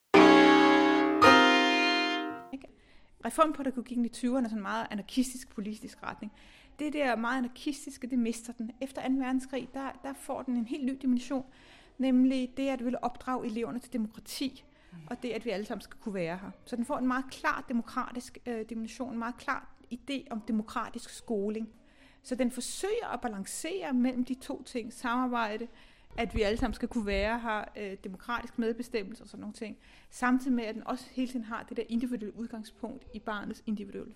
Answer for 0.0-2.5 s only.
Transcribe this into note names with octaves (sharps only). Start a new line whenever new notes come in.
B1 C#4 D#4 G4 C#5
C4 F4 A#4 D#6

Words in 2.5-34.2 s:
Ikke? Reformpædagogikken i 20'erne er sådan en meget anarkistisk politisk retning. Det der meget anarkistiske, det mister den. Efter 2. verdenskrig, der, der får den en helt ny dimension, nemlig det at ville opdrage eleverne til demokrati, og det at vi alle sammen skal kunne være her. Så den får en meget klar demokratisk øh, dimension, en meget klar idé om demokratisk skoling. Så den forsøger at balancere mellem de to ting, samarbejde, at vi alle sammen skal kunne være her, øh, demokratisk medbestemmelse og sådan nogle ting, samtidig med, at den også hele tiden har det der individuelle udgangspunkt i barnets individuelle